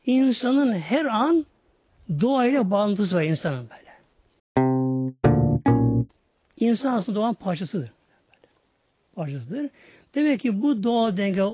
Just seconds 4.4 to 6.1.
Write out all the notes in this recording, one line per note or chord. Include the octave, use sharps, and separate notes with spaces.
C3
E1 D2 A#2 D3
B1 A#2 C#4